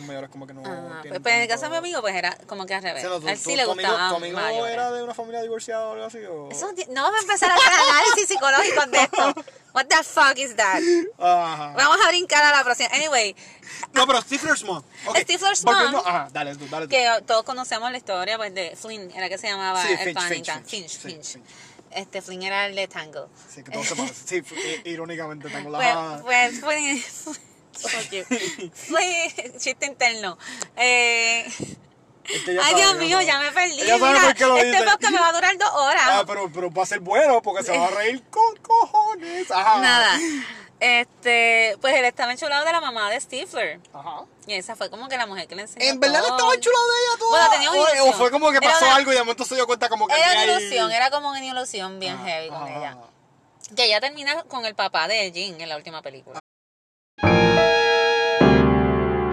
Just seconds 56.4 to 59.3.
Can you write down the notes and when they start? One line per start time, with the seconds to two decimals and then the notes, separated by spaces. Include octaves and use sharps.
57.23 A1 F3 A#4 G#5 D7
57.57 E5
58.41 D2 C3 G3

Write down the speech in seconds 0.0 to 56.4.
mayores como que no Ah, pues, pues en el caso de mi amigo, pues era como que al O revés. sea, no, tú- a él tú- sí le tu amigo, gustaba tu amigo era de una familia divorciada o algo así? O... Eso no vamos a empezar a hacer análisis psicológico de esto. What the fuck is that? Ajá. Vamos a brincar a la próxima. Anyway, No, pero Stifler's Mom. Ok, Stifler's volviendo- Mom. Ajá, dale dale que todos conocemos la historia pues de Flynn, era que se llamaba Sí, el Finch. Finch, Finch. Este Flynn era el de Tangle. Sí, que todo se. Sí, irónicamente tengo la... Pues, pues Flynn, chiste interno. Eh, Es que ella ay Dios mío, ya me perdí. Mira, por qué lo este podcast me va a durar dos horas. Ah, pero, pero va a ser bueno porque se va a reír con cojones. Ajá. Nada. Este, pues él estaba enchulado de la mamá de Stifler. Ajá. Y esa fue como que la mujer que le enseñó. En verdad todo. estaba chulo de ella todo. Bueno, tenía una o, o ilusión. fue como que pasó algo y de momento se dio cuenta como que Era una ilusión, era como una ilusión bien Ajá, heavy con ajá, ella. Que ella termina con el papá de Jean en la última película.